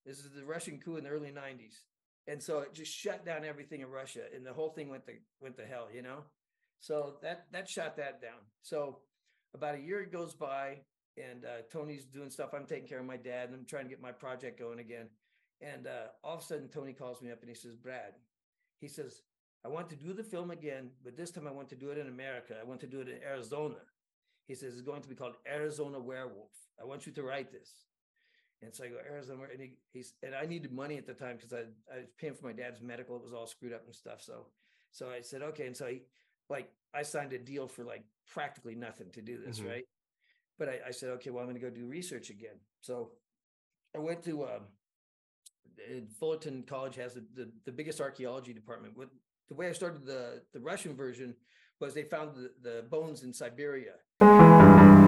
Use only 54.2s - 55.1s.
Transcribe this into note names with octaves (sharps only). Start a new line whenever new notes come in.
G#3
E3
G2
G2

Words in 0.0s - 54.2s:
This is the Russian coup in the early 90s. And so it just shut down everything in Russia. And the whole thing went to went to hell, you know? So that that shut that down. So about a year goes by and uh, Tony's doing stuff. I'm taking care of my dad and I'm trying to get my project going again. And uh, all of a sudden, Tony calls me up and he says, Brad, he says, I want to do the film again, but this time I want to do it in America. I want to do it in Arizona. He says it's going to be called Arizona Werewolf. I want you to write this. And so I go Arizona, and he, he's and I needed money at the time because I I was paying for my dad's medical. It was all screwed up and stuff. So so I said okay, and so he like I signed a deal for like practically nothing to do this, mm-hmm. right? But I, I, said okay, well I'm going to go do research again. So I went to um, Fullerton College has the, the, the biggest archaeology department. What the way I started the the Russian version was they found the, the bones in Siberia